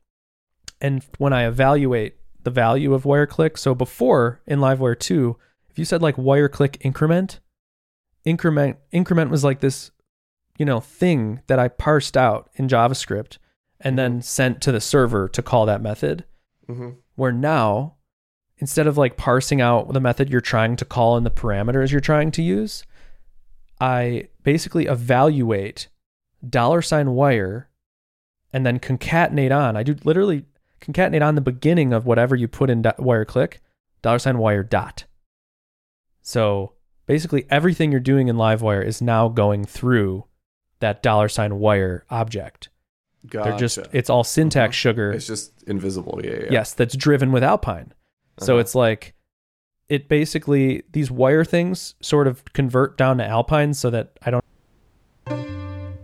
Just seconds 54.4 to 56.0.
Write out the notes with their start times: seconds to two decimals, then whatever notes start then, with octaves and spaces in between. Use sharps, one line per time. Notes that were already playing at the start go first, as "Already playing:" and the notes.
55.26 B2 D4 C5
55.49 F#2